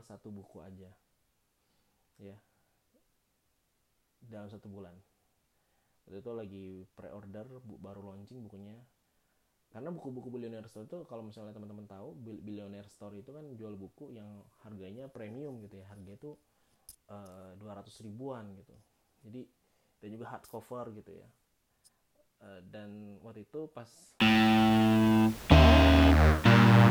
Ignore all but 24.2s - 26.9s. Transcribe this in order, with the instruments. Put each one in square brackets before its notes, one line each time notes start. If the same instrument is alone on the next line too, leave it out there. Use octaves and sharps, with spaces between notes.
[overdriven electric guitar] A2
[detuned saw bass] D#2 [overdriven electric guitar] C#4 E5
[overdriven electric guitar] G2 [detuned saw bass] A#2